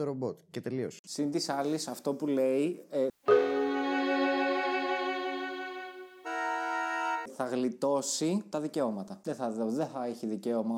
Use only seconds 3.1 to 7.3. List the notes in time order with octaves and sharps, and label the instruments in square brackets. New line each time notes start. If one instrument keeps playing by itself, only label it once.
[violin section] C#4 [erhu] F#4 [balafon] G#4 B4
[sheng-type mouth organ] E4 A#4 F#5 A#5 E6